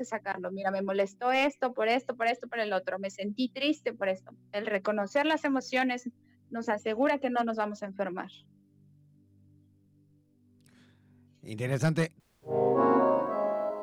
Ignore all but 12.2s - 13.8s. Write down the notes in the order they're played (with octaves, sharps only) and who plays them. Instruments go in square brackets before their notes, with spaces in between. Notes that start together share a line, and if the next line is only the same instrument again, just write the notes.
[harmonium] G#2 C3 D#3
A#3 C4 C#4 E4 F#4 C#5
D#4 C#5
G#3 E5